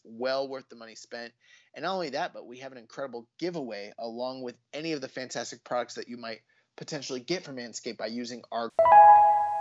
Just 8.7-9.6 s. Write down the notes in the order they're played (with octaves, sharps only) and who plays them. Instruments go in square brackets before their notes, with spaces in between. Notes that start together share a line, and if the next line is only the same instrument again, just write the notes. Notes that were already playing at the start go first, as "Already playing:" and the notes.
[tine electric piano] E5
B5
G#5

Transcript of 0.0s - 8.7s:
well worth the money spent and not only that but we have an incredible giveaway along with any of the fantastic products that you might potentially get from manscaped by using our